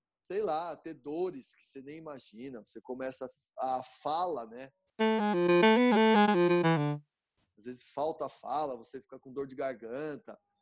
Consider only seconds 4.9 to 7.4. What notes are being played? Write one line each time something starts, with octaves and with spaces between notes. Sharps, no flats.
A3
G#3
F3
F3
A3
B3
G#3
A3
G#3
G#3
F3
F3
E3
D3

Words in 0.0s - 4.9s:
sei lá, a ter dores que você nem imagina, você começa a fala, né?